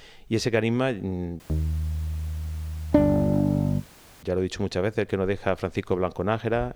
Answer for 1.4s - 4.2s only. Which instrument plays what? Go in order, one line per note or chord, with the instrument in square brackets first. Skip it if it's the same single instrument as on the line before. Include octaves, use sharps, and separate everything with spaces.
[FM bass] D#2
[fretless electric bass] G1 D4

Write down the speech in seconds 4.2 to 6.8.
ya lo he dicho muchas veces, que nos deja Francisco Blanco Nájera